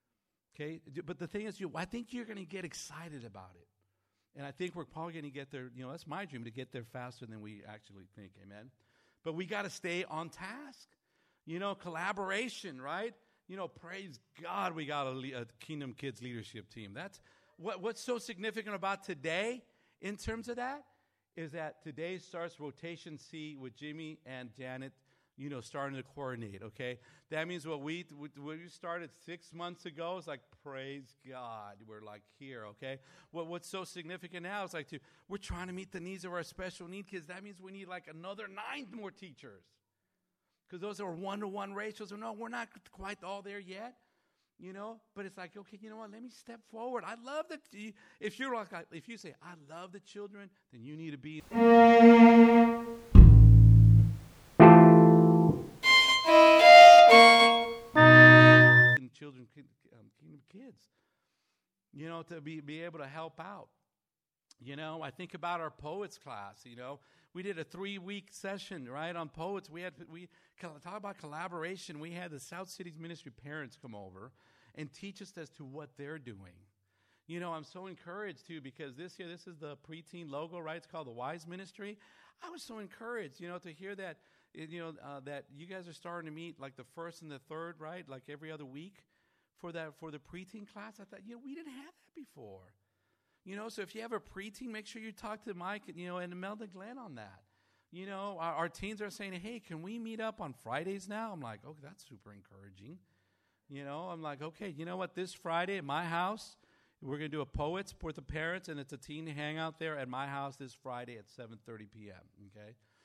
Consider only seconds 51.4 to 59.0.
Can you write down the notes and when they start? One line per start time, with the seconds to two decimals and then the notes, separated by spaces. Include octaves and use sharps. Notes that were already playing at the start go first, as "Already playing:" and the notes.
51.55 A#3
53.15 A1 D#3
54.60 E3 A3 F4 G4 A4 C5
55.85 C6
56.26 E4 D#5
56.61 D#5 F5
57.09 A#3 C#6
57.96 B2 D#4 A6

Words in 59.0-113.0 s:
in the children, um, kingdom kids you know, to be, be able to help out. You know, I think about our poets class. You know, we did a three week session right on poets. We had we talk about collaboration. We had the South Cities Ministry parents come over and teach us as to what they're doing. You know, I'm so encouraged too because this year this is the preteen logo, right? It's called the Wise Ministry. I was so encouraged, you know, to hear that, you know, uh, that you guys are starting to meet like the first and the third, right? Like every other week for that for the preteen class. I thought, you know, we didn't have that before. You know, so if you have a preteen, make sure you talk to Mike, you know, and Imelda Glenn on that. You know, our, our, teens are saying, hey, can we meet up on Fridays now? I'm like, oh, that's super encouraging. You know, I'm like, okay, you know what? This Friday at my house, we're going to do a poets for the parents, and it's a teen hangout there at my house this Friday at 7:30 p.m. Okay,